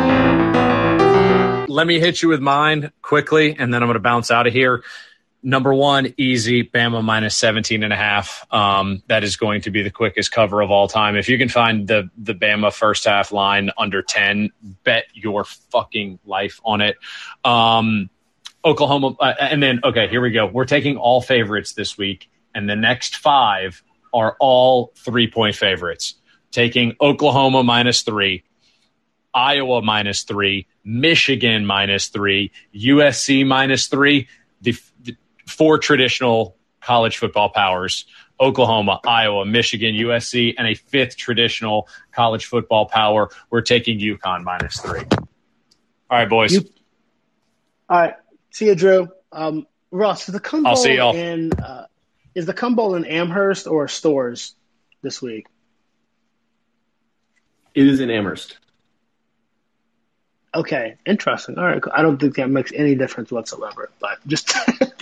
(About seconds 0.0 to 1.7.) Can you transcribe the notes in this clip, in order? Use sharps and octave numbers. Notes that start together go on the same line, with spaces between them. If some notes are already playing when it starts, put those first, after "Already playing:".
Already playing: E2 C4
A1
E3
A2
A1 B3
A1
E3
B2 G4
B1
B2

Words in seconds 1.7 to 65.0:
Let me hit you with mine quickly, and then I'm going to bounce out of here. Number one, easy, Bama minus 17 and a half. Um, that is going to be the quickest cover of all time. If you can find the the Bama first half line under 10, bet your fucking life on it. Um, Oklahoma, uh, and then okay, here we go. We're taking all favorites this week, and the next five are all three point favorites. Taking Oklahoma minus three, Iowa minus three, Michigan minus three, USC minus three, the, four traditional college football powers Oklahoma, Iowa, Michigan, USC, and a fifth traditional college football power. We're taking UConn minus three. All right, boys. You- All right, see you, Drew. Um, Ross, is the Cum I'll Bowl see y'all. in uh, is the Cum Bowl in Amherst or Storrs this week? It is in Amherst. Okay, interesting. All right, cool. I don't think that makes any difference whatsoever, but just